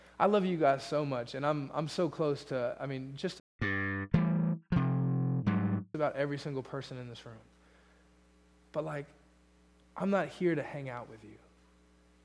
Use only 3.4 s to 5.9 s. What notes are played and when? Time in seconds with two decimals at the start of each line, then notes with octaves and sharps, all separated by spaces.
3.61 G2
4.14 E3 G3 A3
4.72 C3 F3
5.46 G#2 F#3 G3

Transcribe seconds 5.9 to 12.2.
about every single person in this room. But, like, I'm not here to hang out with you.